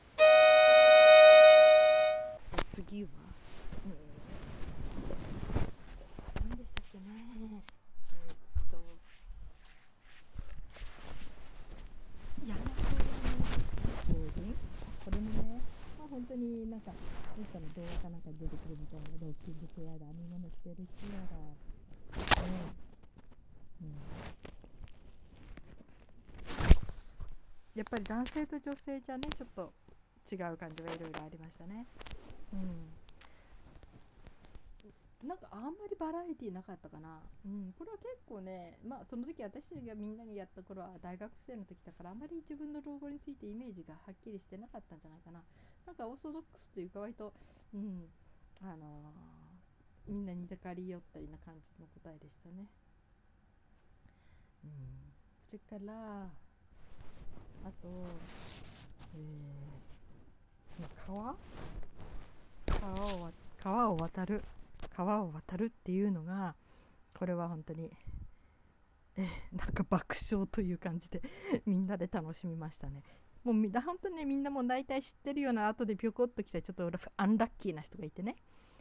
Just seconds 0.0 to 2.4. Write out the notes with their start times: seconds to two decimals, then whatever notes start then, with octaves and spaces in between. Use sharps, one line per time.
0.18 D#5 F#5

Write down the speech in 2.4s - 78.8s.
次は、うん、何でしたっけねえー、っと山のこれもねまあ本当になんかどっかの動画かなんかに出てくるみたいなロッキングチェアだ編み物してるチェアだねうんやっぱり男性と女性じゃねちょっと違う感じがいろいろありましたねうん。なんかあんまりバラエティーなかったかな、うん、これは結構ねまあその時私がみんなにやった頃は大学生の時だからあんまり自分の老後についてイメージがはっきりしてなかったんじゃないかな。なんかオーソドックスというか割とうん。あのー、みんな似たかり寄ったりな感じの答えでしたね。うん。それからあとえー、川川を川を渡る川を渡るっていうのがこれは本当にえなんか爆笑という感じでみんなで楽しみましたね。もうみんな本当にねみんなもう大体知ってるような後でピョコッと来たちょっとアンラッキーな人がいてね。